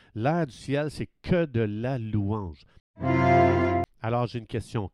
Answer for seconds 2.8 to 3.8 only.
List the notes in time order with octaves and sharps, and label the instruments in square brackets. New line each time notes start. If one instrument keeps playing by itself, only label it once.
[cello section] F#2 C3 E4 F4 F5